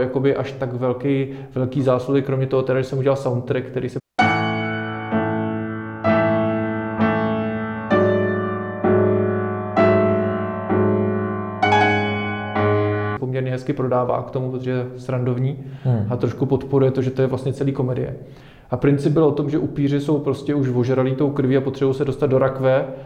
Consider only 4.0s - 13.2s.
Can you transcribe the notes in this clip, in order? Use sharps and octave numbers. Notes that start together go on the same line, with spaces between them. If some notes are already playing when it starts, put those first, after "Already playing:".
A2 E3 A3 F#5
A2 E3 A3
A2 E3 A3 E5
A2 E3 A3
G#2 F#3 A3 D5
G#2 F#3 A3
G#2 F#3 A3 E5
G#2 F#3 A3
G#2 G#3 F#5
G#5
F#5
G#2 G#3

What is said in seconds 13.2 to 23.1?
poměrně hezky prodává k tomu, protože je srandovní hmm. a trošku podporuje to, že to je vlastně celý komedie. A princip byl o tom, že upíři jsou prostě už ožralí tou krví a potřebují se dostat do rakve,